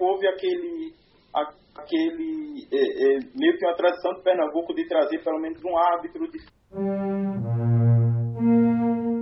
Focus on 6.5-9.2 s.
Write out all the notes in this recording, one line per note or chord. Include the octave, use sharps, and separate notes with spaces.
G3
A#2
A#3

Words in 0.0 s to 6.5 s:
houve aquele, aquele é, é, meio que uma tradição de Pernambuco de trazer pelo menos um árbitro de